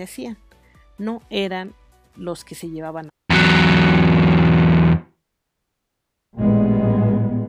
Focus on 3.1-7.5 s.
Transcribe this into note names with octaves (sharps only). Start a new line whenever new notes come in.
E2 F#3
A1 A#2 G3 G#3 B3